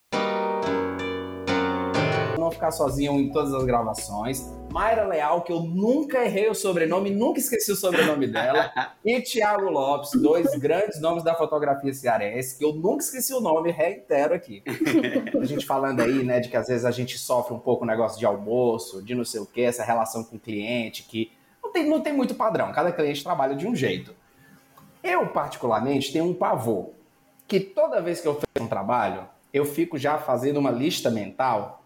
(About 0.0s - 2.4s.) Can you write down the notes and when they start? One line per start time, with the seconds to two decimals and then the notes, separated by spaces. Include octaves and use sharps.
0.12 G3 A#3 B3 D#4 F#4
0.62 F#2 E4
0.99 D5
1.47 F#2 F#3 C4 F4 F#5
1.94 A2 C3 D#3 D4 C5 G5
2.12 F2 F#4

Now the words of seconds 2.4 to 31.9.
não ficar sozinho em todas as gravações. Mayra Leal, que eu nunca errei o sobrenome, nunca esqueci o sobrenome dela. e Thiago Lopes, dois grandes nomes da fotografia cearense, que eu nunca esqueci o nome, reitero aqui. A gente falando aí, né, de que às vezes a gente sofre um pouco o negócio de almoço, de não sei o que, essa relação com o cliente, que não tem, não tem muito padrão, cada cliente trabalha de um jeito. Eu, particularmente, tenho um pavor, que toda vez que eu faço um trabalho, eu fico já fazendo uma lista mental